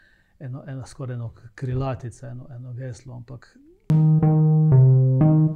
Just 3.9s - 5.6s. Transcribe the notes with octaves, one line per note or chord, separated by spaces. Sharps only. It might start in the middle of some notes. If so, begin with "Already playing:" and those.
Already playing: D#3
D#3
C3
D#3